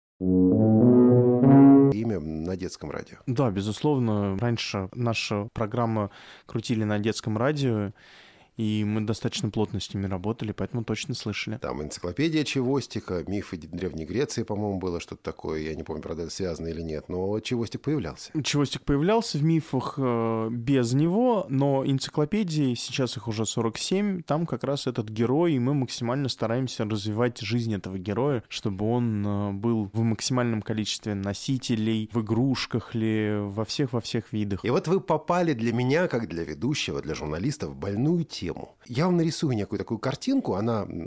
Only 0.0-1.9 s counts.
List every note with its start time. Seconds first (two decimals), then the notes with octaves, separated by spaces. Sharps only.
0.21 F#2
0.51 A2
0.80 B2
1.11 B2
1.42 C#3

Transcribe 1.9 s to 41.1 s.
имя на детском радио. Да, безусловно. Раньше наша программа крутили на детском радио, и мы достаточно плотно с ними работали, поэтому точно слышали. Там энциклопедия Чевостика, мифы Древней Греции, по-моему, было что-то такое. Я не помню, правда, это связано или нет, но Чевостик появлялся. Чевостик появлялся в мифах э, без него, но энциклопедии, сейчас их уже 47, там как раз этот герой, и мы максимально стараемся развивать жизнь этого героя, чтобы он э, был в максимальном количестве носителей, в игрушках ли, во всех-во всех видах. И вот вы попали для меня, как для ведущего, для журналиста, в больную тему тему. Вам нарисую некую такую картинку, она,